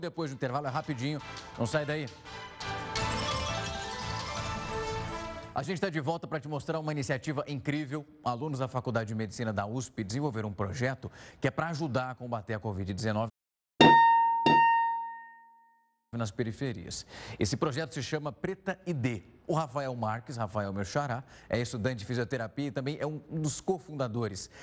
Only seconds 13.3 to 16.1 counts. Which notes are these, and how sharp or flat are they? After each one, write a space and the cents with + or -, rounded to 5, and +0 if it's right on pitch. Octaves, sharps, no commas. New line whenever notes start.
A#5 -20
A#5 -20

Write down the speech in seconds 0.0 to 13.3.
depois do intervalo, é rapidinho. Não sai daí. A gente está de volta para te mostrar uma iniciativa incrível. Alunos da Faculdade de Medicina da USP desenvolveram um projeto que é para ajudar a combater a Covid-19